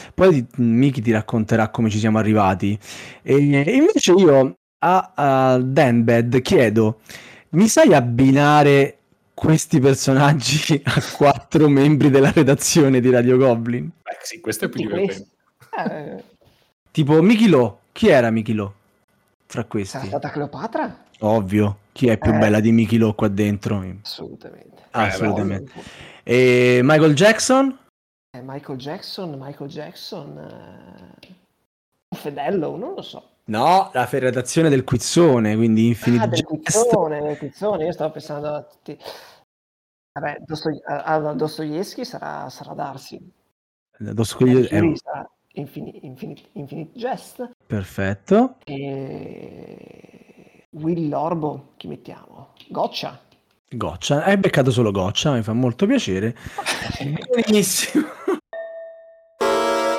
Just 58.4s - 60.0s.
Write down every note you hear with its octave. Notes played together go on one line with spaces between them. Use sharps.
E5
A#3 E4 G4 A4 A#4 C#5 A5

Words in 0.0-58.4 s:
Poi Miki ti racconterà come ci siamo arrivati. E invece io a, a Danbed chiedo, mi sai abbinare questi personaggi a quattro membri della redazione di Radio Goblin? beh, sì, questo è più divertente. Eh, Tipo Miki Lo, chi era Miki Lo? Tra questi? sarà stata Cleopatra? Ovvio, chi è più Eh. bella di Miki Lo qua dentro? Assolutamente. Assolutamente. E Michael Jackson? Eh, Michael Jackson, Michael Jackson, eh, un fedello, non lo so. No, la redazione del quizzone, quindi Infinite Ah, del quizzone, del quizzone, io stavo pensando a tutti. Vabbè, Dosto- a- a Dostoevsky sarà, sarà Darcy. Dostoevsky- eh, sarà Infini- Infinite, Infinite Jest. perfetto. E Will Lorbo, chi mettiamo? Goccia. Goccia, hai beccato solo Goccia, mi fa molto piacere. Benissimo.